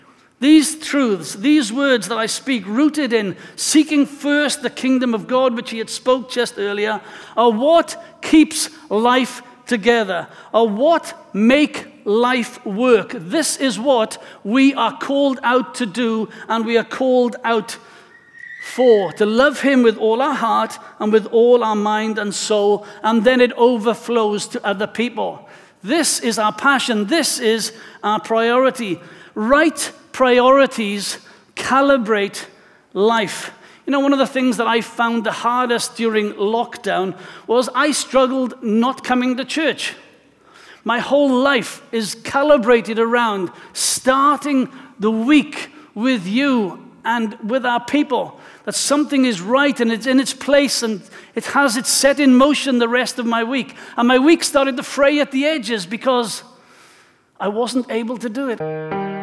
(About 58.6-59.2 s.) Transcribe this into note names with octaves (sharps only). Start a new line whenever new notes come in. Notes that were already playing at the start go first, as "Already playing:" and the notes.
Already playing: D#3
G3